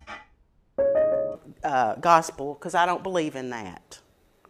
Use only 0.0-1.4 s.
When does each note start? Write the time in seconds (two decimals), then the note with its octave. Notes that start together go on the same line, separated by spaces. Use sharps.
0.78 C#5
0.95 D#5
1.12 C#5